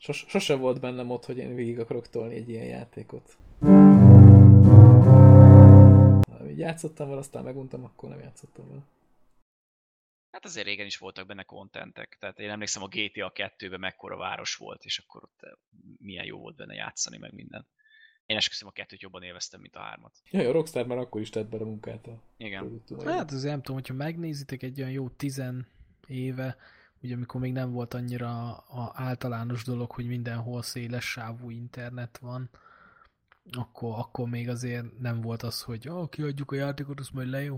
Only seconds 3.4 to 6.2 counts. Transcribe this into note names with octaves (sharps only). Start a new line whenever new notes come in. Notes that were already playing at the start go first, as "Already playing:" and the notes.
D3 G3
G2 B2
G#2 B2
G2 C3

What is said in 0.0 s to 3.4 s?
Sos, sose volt bennem ott, hogy én végig akarok tolni egy ilyen játékot.